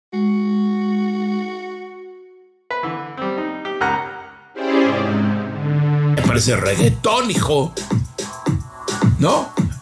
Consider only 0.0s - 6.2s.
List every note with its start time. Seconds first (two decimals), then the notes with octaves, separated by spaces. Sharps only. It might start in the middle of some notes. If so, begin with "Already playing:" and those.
0.13 G#3 F#4
2.71 B4
2.83 D3 E3
3.17 G3 C4
3.38 D#4
3.65 G4
3.81 C#2 A#4 F#5 A#5 F#6
4.53 C#4 E4 G4 G#4 C5 D5
4.83 G#2 C3
5.49 D3